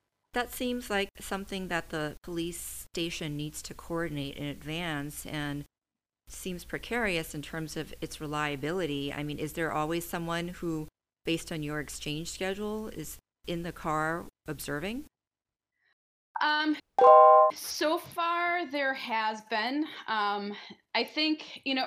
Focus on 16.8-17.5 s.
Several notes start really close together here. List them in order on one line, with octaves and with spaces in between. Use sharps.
G5 B4 C6 D#5